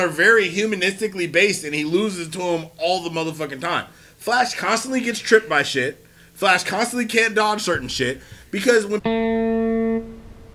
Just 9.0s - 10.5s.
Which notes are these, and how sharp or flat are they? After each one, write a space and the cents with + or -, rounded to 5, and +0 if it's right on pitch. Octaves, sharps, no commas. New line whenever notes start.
A3 +45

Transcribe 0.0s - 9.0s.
are very humanistically based, and he loses to them all the motherfucking time. Flash constantly gets tripped by shit. Flash constantly can't dodge certain shit because when